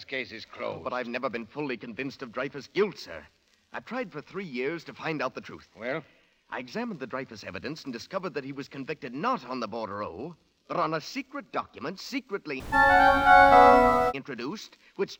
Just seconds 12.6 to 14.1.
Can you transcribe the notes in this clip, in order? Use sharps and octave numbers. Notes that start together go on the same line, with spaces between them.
C#4 A5
F#5
G5
C#4
F#5
B3 E5
B3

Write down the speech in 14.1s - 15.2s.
introduced, which